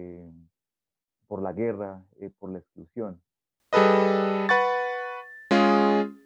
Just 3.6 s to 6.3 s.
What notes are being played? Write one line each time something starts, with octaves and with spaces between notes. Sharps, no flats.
G3 G#4 A4 B4 D#5
B4 F#5 C#6 A6
G#3 C#4 F4 G#4